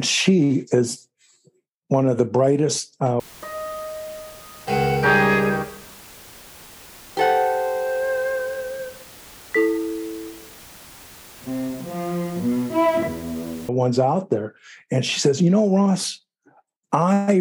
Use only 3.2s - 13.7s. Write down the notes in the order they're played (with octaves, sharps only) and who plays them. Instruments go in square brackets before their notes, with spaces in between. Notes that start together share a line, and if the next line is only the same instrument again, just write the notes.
[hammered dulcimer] D#5
[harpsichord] C#2 D#3 [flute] F#5
[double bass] G3 [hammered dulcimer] C#4 D#4 G5 [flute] G#4
[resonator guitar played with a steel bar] G4 A4 F#5 [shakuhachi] C5
[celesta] E4 A4 B6
[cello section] C3
F3
B2
E4
E2